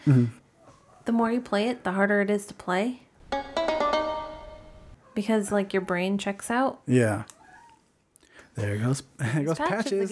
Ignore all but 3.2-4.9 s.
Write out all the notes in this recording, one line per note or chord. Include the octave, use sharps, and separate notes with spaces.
C#4
E4
D#4
D4
D#4